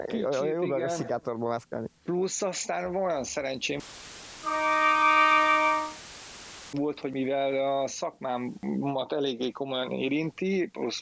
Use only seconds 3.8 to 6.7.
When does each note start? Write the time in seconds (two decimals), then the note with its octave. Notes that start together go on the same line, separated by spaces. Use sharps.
4.44 D#4 D6